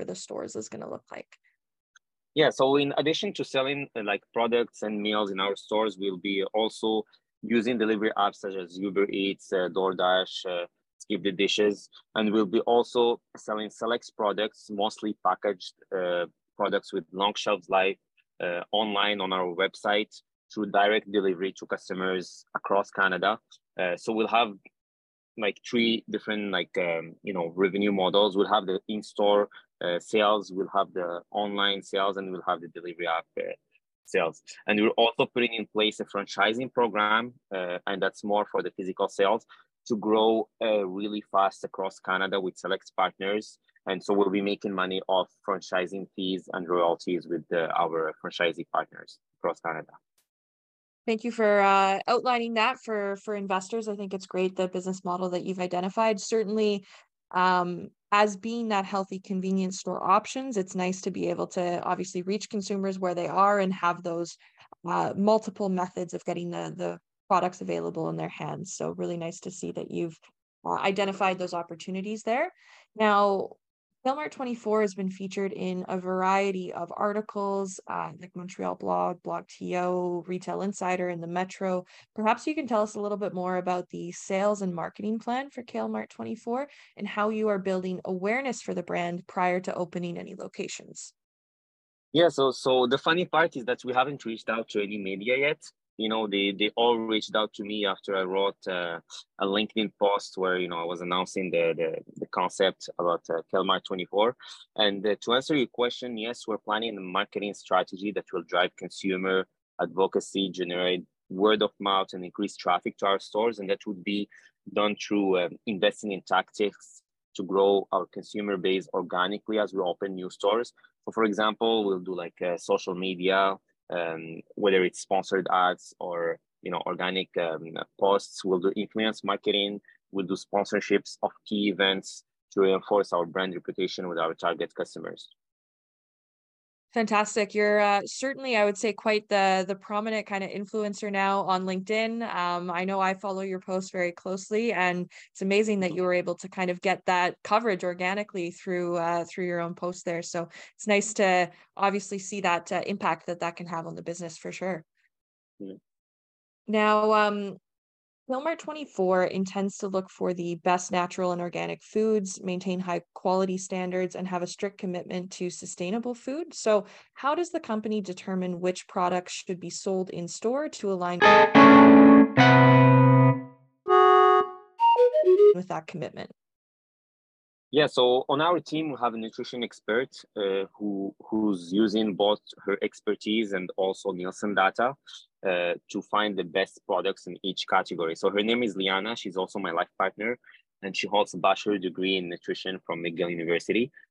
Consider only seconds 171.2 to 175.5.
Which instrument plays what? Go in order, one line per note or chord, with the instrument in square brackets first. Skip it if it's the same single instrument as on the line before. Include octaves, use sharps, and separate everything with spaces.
[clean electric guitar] G#4 A4 D#5
A3 C#4 D4 G#4
C3 B3 F#5
[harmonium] F#4 G#4
[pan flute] A#5
B4
D#5
F#4
G#4